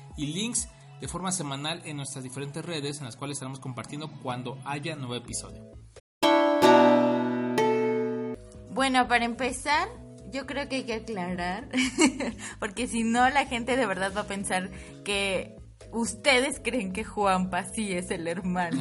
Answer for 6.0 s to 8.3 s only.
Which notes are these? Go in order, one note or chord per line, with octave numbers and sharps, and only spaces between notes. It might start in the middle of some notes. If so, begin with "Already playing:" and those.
D4 E4 G5 C#6
B2 D4 E4 A#5
A4